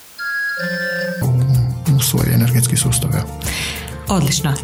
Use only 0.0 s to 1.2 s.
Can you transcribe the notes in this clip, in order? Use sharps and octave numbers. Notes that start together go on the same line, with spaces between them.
F6 G#6
F3 F#3 G6 A6